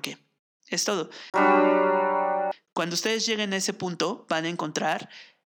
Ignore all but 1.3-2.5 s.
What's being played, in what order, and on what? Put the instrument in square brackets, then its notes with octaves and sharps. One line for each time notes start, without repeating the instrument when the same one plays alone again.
[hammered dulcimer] F#3 G3 D4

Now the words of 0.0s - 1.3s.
qué. Es todo.